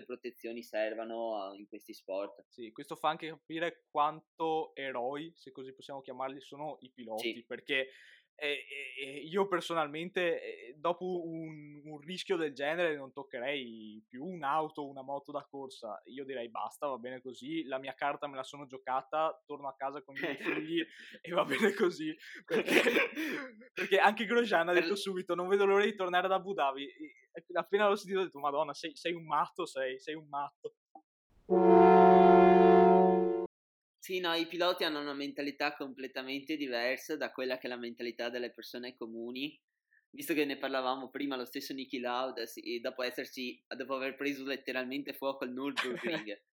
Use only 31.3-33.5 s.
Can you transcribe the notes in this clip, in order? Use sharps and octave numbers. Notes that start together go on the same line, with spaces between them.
F#3 F4 A4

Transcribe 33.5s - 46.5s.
Sì, no, i piloti hanno una mentalità completamente diversa da quella che è la mentalità delle persone comuni visto che ne parlavamo prima, lo stesso Niki Lauda, dopo, esserci, dopo aver preso letteralmente fuoco al Nürburgring,